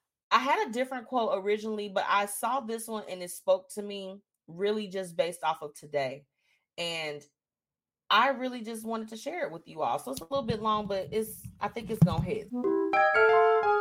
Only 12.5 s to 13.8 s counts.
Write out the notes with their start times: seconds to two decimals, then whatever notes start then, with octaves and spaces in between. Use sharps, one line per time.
12.51 B3
12.64 E4 G4
12.93 D#5 G5 E6 G#6 D7
13.14 A4 E5 F6 C#7
13.29 F5 C6
13.63 G#4 G#5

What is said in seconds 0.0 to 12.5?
I had a different quote originally, but I saw this one and it spoke to me really just based off of today. And I really just wanted to share it with you all. So it's a little bit long, but it's I think it's gonna hit.